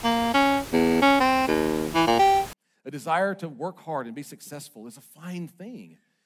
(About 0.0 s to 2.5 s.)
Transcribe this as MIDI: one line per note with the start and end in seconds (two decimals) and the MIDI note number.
0.04 0.29 58
0.34 0.59 61
0.73 0.99 40
1.02 1.17 61
1.20 1.45 60
1.47 1.89 39
1.94 2.03 52
2.07 2.18 46
2.19 2.40 67